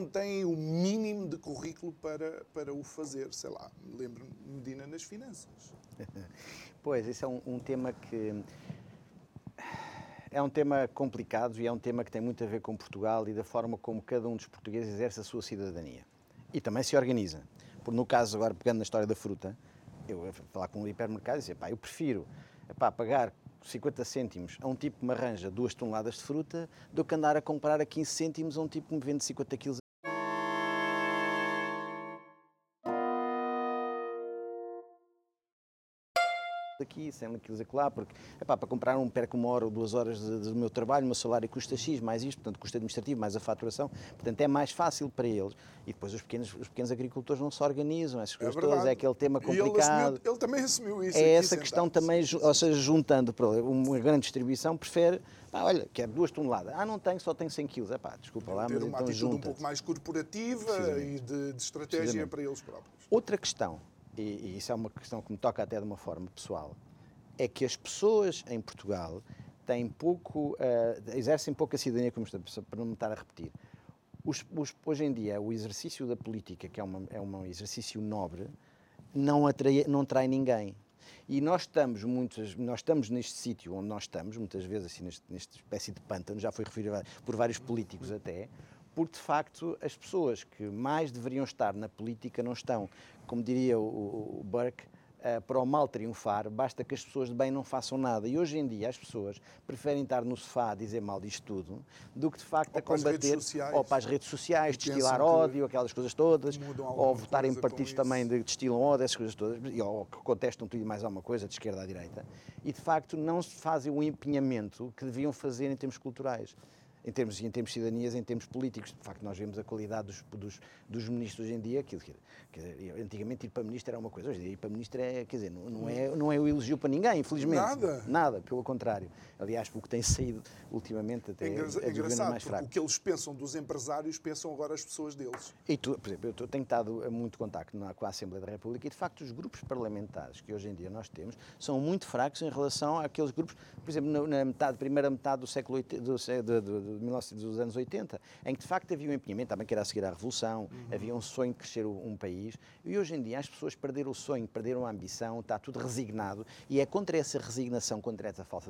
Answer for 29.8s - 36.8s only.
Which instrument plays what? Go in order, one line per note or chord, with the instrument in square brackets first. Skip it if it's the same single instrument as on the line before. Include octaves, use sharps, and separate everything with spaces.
[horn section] D#3 G#3 E4 C#5 A5 C6
[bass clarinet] B3 [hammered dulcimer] F4 A#4 [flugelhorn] D#5
[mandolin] F5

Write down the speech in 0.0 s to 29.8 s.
têm o mínimo de currículo para, para o fazer. Sei lá, me lembro de Medina nas finanças. Pois, esse é um, um tema que. É um tema complicado e é um tema que tem muito a ver com Portugal e da forma como cada um dos portugueses exerce a sua cidadania. E também se organiza. Porque no caso, agora pegando na história da fruta, eu ia falar com um hipermercado e dizer, pá, eu prefiro epá, pagar 50 cêntimos a um tipo que me arranja duas toneladas de fruta do que andar a comprar a 15 cêntimos a um tipo que me vende 50 quilos